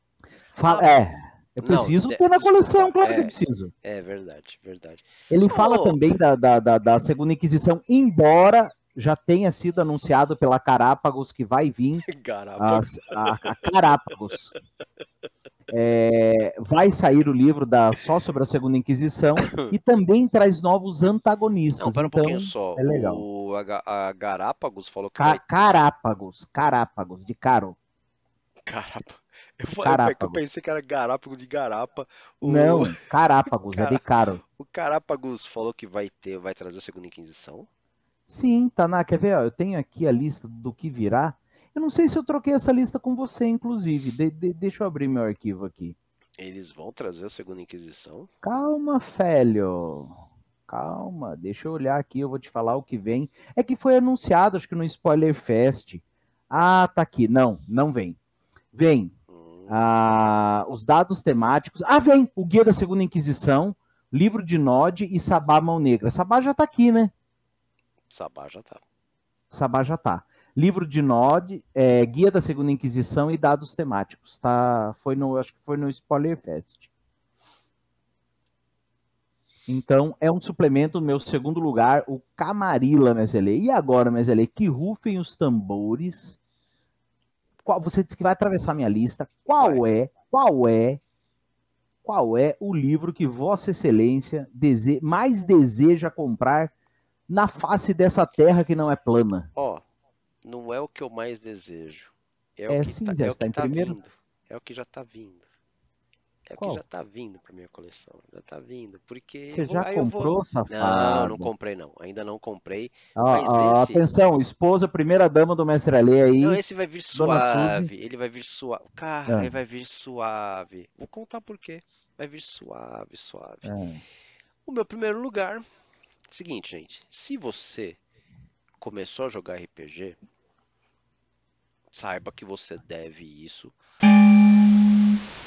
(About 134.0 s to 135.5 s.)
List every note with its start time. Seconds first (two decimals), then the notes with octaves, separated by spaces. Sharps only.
134.03 G#3 D5 G5 G#5